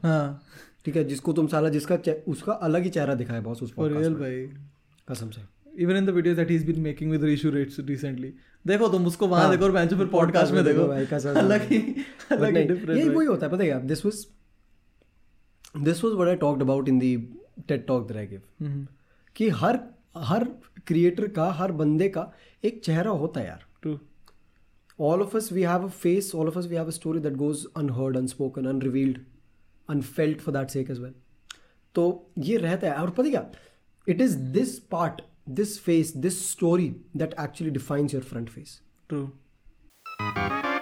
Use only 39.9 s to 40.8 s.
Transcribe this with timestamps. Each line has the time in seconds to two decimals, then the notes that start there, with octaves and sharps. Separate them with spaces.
40.06 E6
40.19 G#2 B5 D#6
40.36 E2 G2 G4 F5 C#6
40.50 C#4 G#4 D#5
40.63 C#4 D4 F4 C5 D5